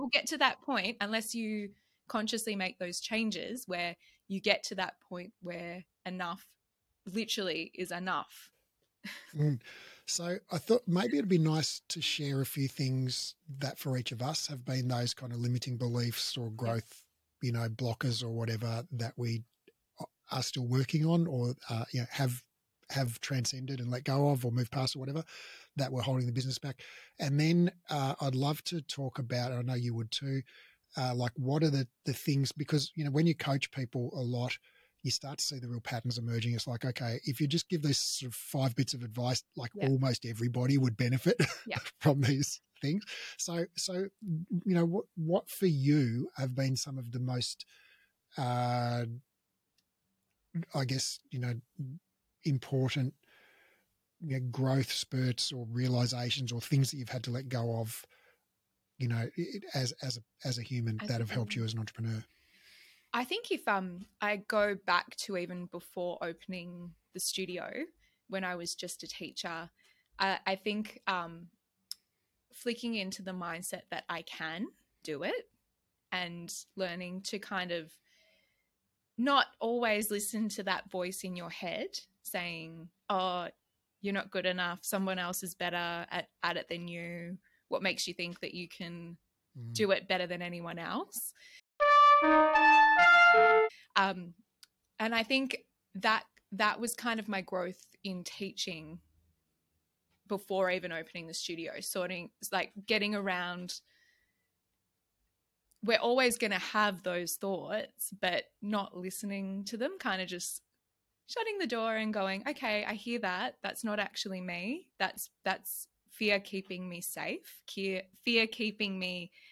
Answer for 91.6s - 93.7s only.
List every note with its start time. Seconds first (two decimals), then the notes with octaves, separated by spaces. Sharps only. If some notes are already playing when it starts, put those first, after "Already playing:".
91.81 D5
92.23 D#4
92.54 A5
92.98 F5
93.34 A4